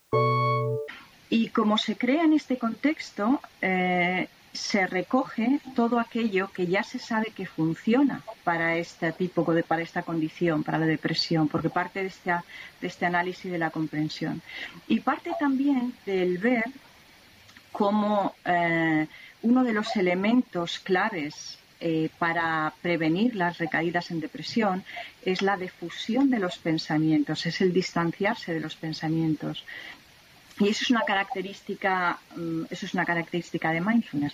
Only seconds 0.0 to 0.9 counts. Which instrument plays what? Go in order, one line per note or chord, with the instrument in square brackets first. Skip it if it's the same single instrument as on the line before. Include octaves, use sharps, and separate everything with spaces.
[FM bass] B2 [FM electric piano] A4 D5 [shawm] C#6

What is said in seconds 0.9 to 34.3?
Y como se crea en este contexto, eh, se recoge todo aquello que ya se sabe que funciona para este tipo de, para esta condición, para la depresión, porque parte de este, de este análisis de la comprensión. Y parte también del ver cómo eh, uno de los elementos claves eh, para prevenir las recaídas en depresión es la difusión de los pensamientos, es el distanciarse de los pensamientos. Y eso es una característica, mm, eso es una característica de mindfulness.